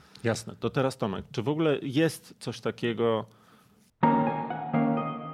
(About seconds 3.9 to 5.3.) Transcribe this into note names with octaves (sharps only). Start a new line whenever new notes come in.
D#3 A#3 C#4 A#5
G#5
F#5
D#3 A#3 C#4 F5
D#5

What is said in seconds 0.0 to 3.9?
Jasne. To teraz Tomek, czy w ogóle jest coś takiego,